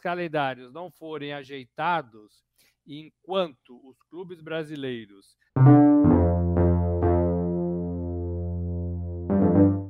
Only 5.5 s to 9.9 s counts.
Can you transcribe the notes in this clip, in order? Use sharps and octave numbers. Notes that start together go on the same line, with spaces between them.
C3
D3
E2
F2
F2
F2
G2
F2
G2